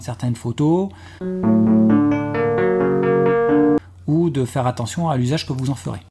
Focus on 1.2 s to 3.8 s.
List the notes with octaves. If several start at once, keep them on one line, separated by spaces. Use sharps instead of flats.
F#3
A2
A2
D3
D4
A#3
F#3
C#3
A#3
A#3
D3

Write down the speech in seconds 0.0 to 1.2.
certaines photos,